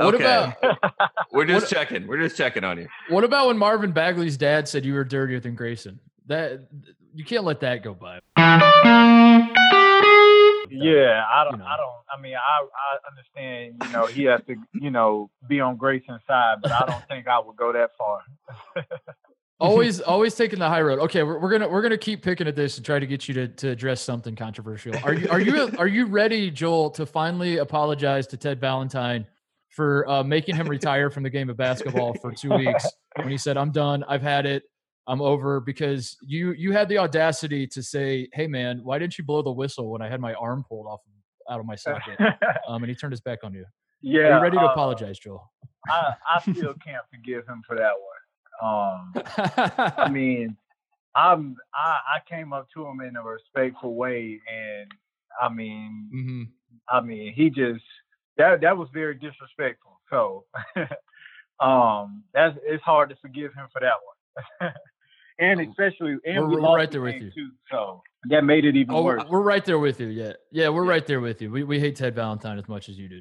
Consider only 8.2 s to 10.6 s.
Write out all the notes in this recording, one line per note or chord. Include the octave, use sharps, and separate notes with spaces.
E3
D5
A#3
F#5
G4
G#4